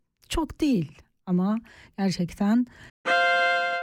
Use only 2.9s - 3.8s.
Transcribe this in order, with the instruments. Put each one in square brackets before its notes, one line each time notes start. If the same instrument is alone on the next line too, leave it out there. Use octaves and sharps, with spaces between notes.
[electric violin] C5 F5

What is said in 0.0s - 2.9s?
çok değil. Ama gerçekten